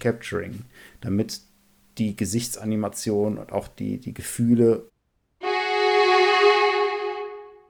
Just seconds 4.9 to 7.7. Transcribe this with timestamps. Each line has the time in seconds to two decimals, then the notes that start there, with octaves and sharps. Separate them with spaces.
5.44 F#4 G#4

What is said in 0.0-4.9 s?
Capturing, damit die Gesichtsanimation und auch die, die Gefühle